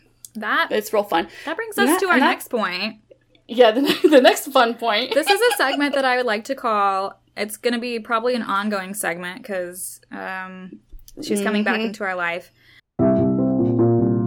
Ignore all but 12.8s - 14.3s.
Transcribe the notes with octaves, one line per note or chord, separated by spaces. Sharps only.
C2 E5
C2
C4
A#2
A#2
C2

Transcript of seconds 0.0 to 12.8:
that it's real fun. that brings us that- to our that- next point. Yeah, the, the next fun point. this is a segment that I would like to call. It's going to be probably an ongoing segment because um, she's coming back Mhm. into our life.